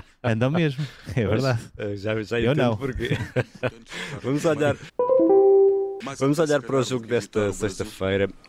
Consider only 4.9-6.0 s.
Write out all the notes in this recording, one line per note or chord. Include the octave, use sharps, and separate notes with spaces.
B4
C5
E4
G4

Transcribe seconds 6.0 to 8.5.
vamos olhar para o jogo desta sexta-feira.